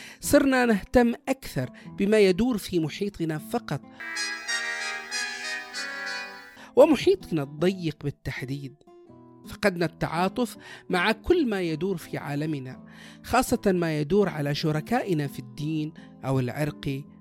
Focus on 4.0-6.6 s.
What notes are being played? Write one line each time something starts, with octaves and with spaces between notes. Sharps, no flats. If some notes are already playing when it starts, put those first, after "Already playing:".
Already playing: A#3 E4 G4
G#4 G#5
A#3 D#4 G4 A#4 A#5
G#4 G#5
B3 G4 G#4 G#5
D#4 D#5
G3 B3 C#4 G4 B4
B3 B4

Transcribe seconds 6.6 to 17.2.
ومحيطنا الضيق بالتحديد. فقدنا التعاطف مع كل ما يدور في عالمنا خاصة ما يدور على شركائنا في الدين أو العرق